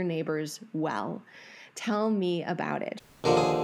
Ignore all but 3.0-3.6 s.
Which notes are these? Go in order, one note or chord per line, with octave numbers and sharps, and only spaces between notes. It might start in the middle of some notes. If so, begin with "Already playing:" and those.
D#2 D3 F3 A#4
G#4